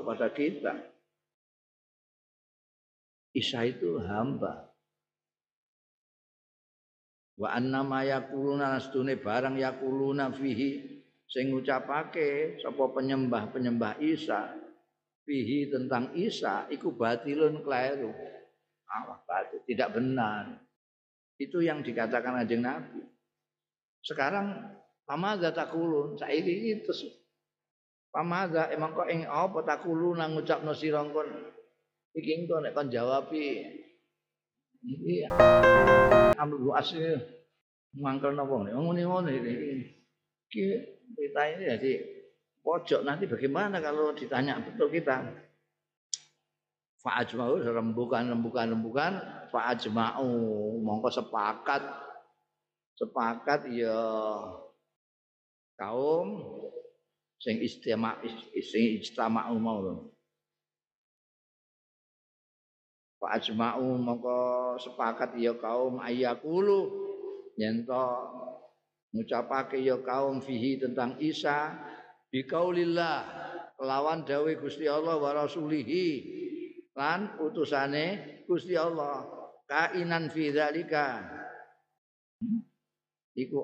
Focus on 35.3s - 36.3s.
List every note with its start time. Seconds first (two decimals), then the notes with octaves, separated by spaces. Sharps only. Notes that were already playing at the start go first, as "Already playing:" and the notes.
Already playing: F2
35.39 A#2 D#5
35.63 C5
35.75 C2
35.87 C5
36.11 A#2 D#5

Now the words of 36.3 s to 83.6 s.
amru asli mangkel napa ngene-ngene iki. Kita ini jadi pojok nanti bagaimana kalau ditanya betul kita? Fa ajma'u rembukan rembukan rembukan. Fa ajma'u mongko sepakat. Sepakat ya kaum sing istima sing istama'u mau Fa ajma'u mongko sepakat ya kaum ayakulu nyento ngucapake ya kaum fihi tentang Isa biqaulillah kelawan dawe Gusti Allah wa rasulihi lan utusane Gusti Allah kainan fi iku